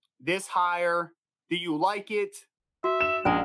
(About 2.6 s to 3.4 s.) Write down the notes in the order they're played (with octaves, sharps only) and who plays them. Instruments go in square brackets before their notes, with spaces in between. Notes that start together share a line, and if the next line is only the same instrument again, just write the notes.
[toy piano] F#4 [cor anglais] E5
[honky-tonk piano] E7
[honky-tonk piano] A#1 [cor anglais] G#3 [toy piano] C#4 G#5 A#5